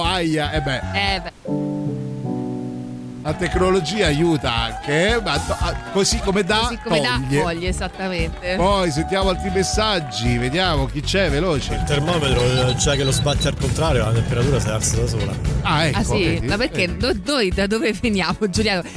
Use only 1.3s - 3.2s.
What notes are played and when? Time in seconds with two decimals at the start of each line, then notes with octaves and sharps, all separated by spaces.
1.45 D3 G3 D4 A4 C5
1.86 C3 G3 D4 A4
2.24 B2 F#3 B3 D4 F#4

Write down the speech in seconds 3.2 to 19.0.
la tecnologia aiuta anche, eh, ma to- ah, così come dà, Così come da toglie. foglie esattamente. Poi sentiamo altri messaggi, vediamo chi c'è, veloce. Il termometro, già che lo sbatti al contrario, la temperatura si alza da sola. Ah, ecco. Ah sì, vedi? ma perché Eh, no- noi da dove veniamo Giuliano?